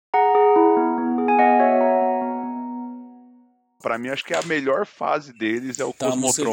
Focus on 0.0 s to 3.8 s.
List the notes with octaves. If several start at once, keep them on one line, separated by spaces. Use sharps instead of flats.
G#4 F#5 A#5
G#4
E4
B3
B3
G#4
G#5
B3 D#5 F#5
F#4 C#5 E5
F#4 F#5 A#5
B3
B3
B3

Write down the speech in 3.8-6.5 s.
Pra mim, acho que a melhor fase deles é o Tem uma música Cosmotron.